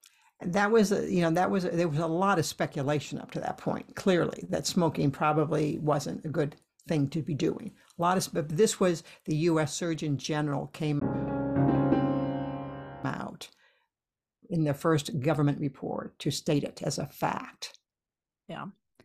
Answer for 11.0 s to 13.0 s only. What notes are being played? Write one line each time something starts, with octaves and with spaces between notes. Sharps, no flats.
C2 C3 D#3 G#3 C#4
C#4
C#2 C#3 G3 D#4
C4
C#4
C4